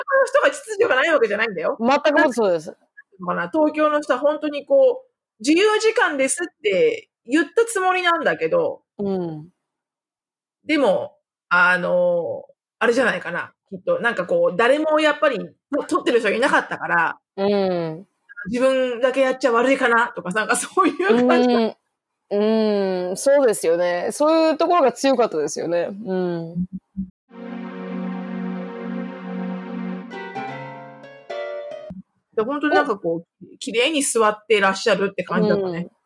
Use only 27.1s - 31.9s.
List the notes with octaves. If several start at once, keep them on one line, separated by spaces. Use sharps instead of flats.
F#3 A#3 C4
F#4 G4 A#4 B4
G#3 A3 C4 A4 G5
C#3 A3 C5 F5 A#5
C#5
F#4 A#4 D5 E5 F5
D#5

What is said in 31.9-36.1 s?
で本当になんかこう、綺麗に座ってらっしゃるって感じだったね。